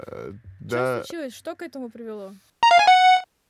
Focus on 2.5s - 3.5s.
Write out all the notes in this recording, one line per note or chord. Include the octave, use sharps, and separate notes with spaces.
A#5
F5
G#5
F#5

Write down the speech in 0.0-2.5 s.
э, Что Да, случилось? Что к этому привело?